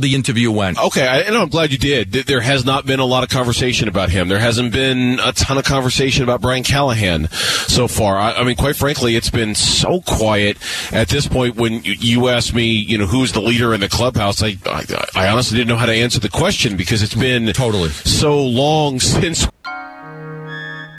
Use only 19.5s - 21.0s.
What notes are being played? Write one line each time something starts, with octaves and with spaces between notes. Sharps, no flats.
C#4 D#4 F#5 C6 F6
D#3
G#6 A6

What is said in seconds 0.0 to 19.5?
the interview went. Okay, I, and I'm glad you did. There has not been a lot of conversation about him. There hasn't been a ton of conversation about Brian Callahan so far. I, I mean, quite frankly, it's been so quiet at this point. When you ask me, you know, who's the leader in the clubhouse, I, I, I honestly didn't know how to answer the question because it's been totally so long since